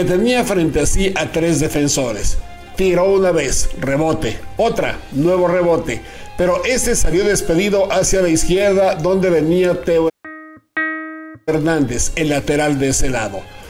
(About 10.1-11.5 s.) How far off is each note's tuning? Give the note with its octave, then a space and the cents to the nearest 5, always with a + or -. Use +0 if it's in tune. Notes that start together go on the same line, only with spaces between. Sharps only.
D#4 +10
D#4 +25